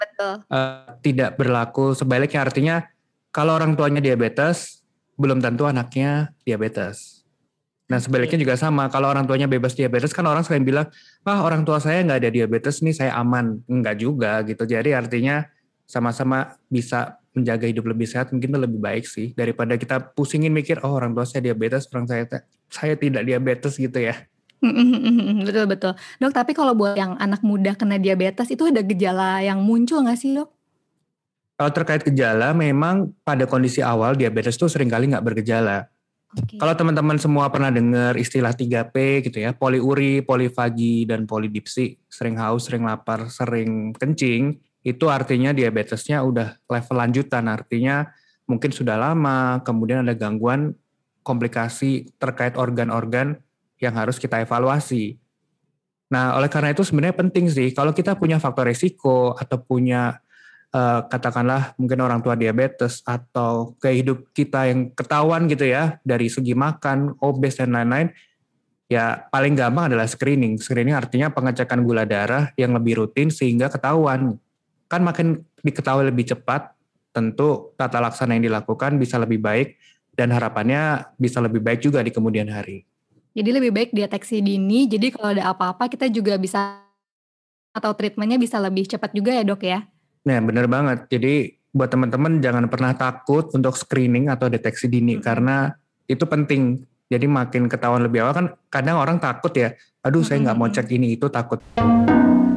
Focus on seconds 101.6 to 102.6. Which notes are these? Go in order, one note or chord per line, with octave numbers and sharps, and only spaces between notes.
G#2 A#3
F#2 B3 D#4